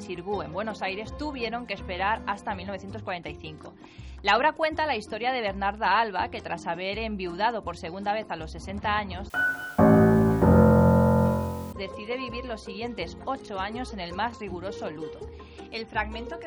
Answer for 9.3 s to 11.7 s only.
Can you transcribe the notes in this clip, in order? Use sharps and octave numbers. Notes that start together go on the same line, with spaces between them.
F#6
A1
F1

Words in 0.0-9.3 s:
Chirgú en Buenos Aires tuvieron que esperar hasta 1945. La obra cuenta la historia de Bernarda Alba, que tras haber enviudado por segunda vez a los 60 años,